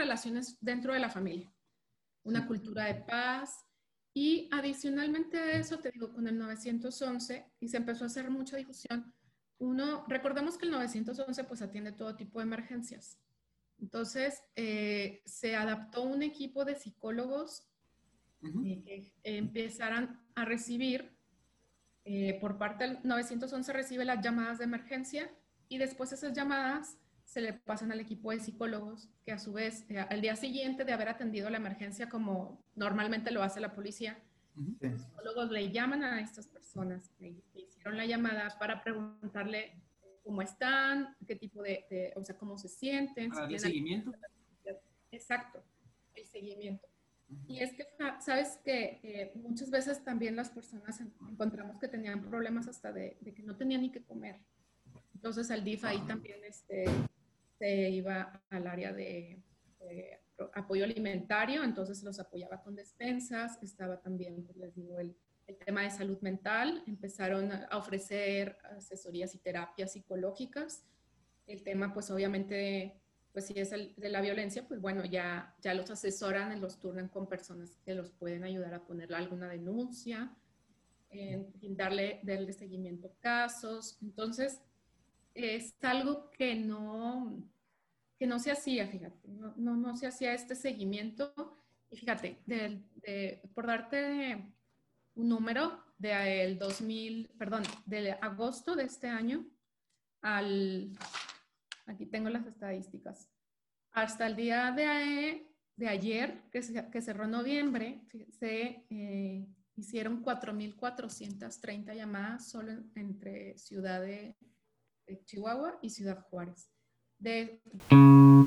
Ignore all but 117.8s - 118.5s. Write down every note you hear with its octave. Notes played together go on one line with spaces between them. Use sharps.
C#3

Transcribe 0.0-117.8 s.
relaciones dentro de la familia, una cultura de paz. Y adicionalmente a eso, te digo, con el 911, y se empezó a hacer mucha difusión, uno, recordemos que el 911 pues atiende todo tipo de emergencias. Entonces, eh, se adaptó un equipo de psicólogos eh, que empezaran a recibir, eh, por parte del 911 recibe las llamadas de emergencia y después esas llamadas se le pasan al equipo de psicólogos que a su vez, al día siguiente de haber atendido la emergencia como normalmente lo hace la policía, los psicólogos le llaman a estas personas que hicieron la llamada para preguntarle cómo están, qué tipo de, o sea, cómo se sienten. el seguimiento. Exacto, el seguimiento. Y es que, sabes que eh, muchas veces también las personas encontramos que tenían problemas hasta de, que no tenían ni qué comer. Entonces al DIF ahí también este, se iba al área de, de, apoyo alimentario, entonces los apoyaba con despensas, estaba también, pues les digo, el, el tema de salud mental, empezaron a ofrecer asesorías y terapias psicológicas. El tema, pues obviamente, pues si es el, de la violencia, pues bueno, ya, ya los asesoran los turnan con personas que los pueden ayudar a ponerle alguna denuncia, en, darle, darle seguimiento a casos. Entonces, es algo que no, que no se hacía, fíjate, no, no, no se hacía este seguimiento. Y fíjate, de, por darte un número del 2000, perdón, de agosto de este año al, aquí tengo las estadísticas, hasta el día de, de ayer, que, que cerró noviembre, se eh, hicieron 4.430 llamadas solo entre Ciudad de, Chihuahua y Ciudad Juárez. De